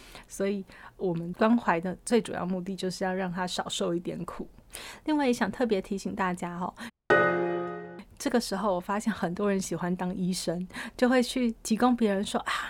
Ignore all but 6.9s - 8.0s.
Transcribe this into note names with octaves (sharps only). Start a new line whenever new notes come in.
F3 G#4 D5 D#6 F#6 A#6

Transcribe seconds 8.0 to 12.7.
这个时候我发现很多人喜欢当医生，就会去提供别人说啊，